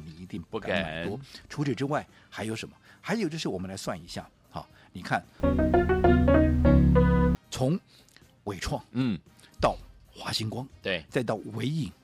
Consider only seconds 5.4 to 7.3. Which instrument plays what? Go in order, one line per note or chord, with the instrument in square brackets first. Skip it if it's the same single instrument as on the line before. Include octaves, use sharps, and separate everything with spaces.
[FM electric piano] D#2 C#3 F#3 B3 [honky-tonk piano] C#4
[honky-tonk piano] D#4
F4
F#4
[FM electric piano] D#2 C#3 F#3 B3 [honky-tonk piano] F4
[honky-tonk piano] C#4
D#4
[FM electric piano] C#2 C#3 F3 B3 D#4 [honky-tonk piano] C#4
[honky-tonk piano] B3